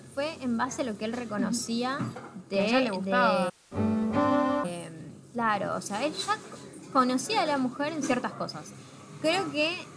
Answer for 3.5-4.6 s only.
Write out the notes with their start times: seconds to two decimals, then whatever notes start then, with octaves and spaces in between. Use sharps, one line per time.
3.72 G2 A3
4.12 C4 D4